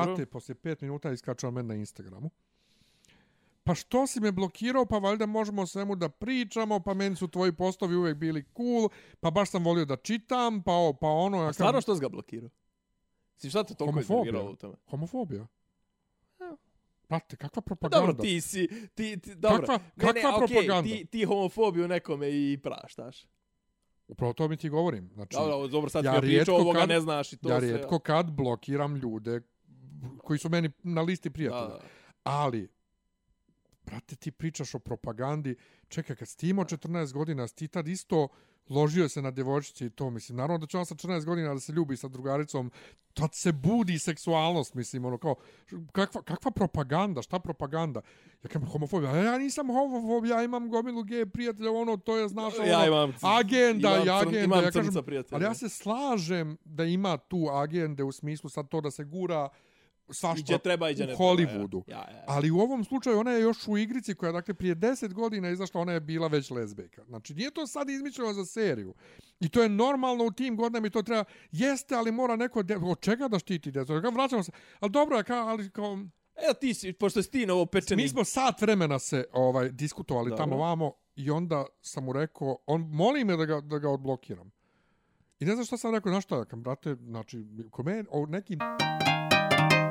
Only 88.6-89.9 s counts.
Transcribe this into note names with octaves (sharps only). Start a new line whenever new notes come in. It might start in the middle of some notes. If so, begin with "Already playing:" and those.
Already playing: A#3 D#5
D#3 G5 A#5
G5
D#3 F5 G#5
G3 D#5 G5
D5 F5
D#3
C5 D#5